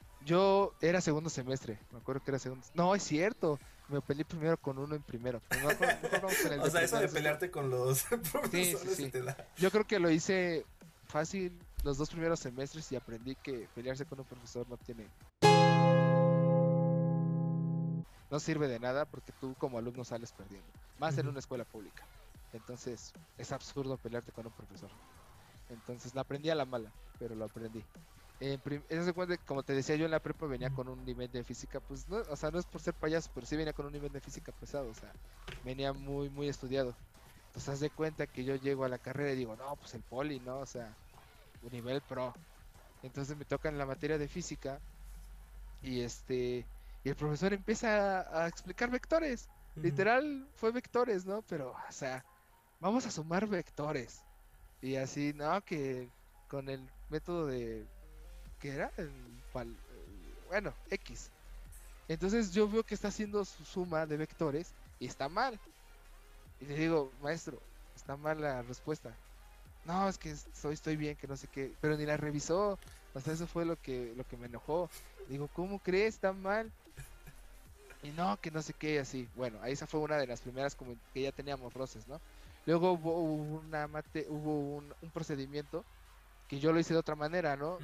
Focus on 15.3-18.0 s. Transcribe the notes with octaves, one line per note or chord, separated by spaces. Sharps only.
C3 E3 G#4 C5 G#5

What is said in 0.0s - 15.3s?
Yo era segundo semestre. Me acuerdo que era segundo. No, es cierto. Me peleé primero con uno en primero. O sea, eso de pelearte con los profesores sí, sí. te da. Yo creo que lo hice fácil los dos primeros semestres y aprendí que pelearse con un profesor no tiene,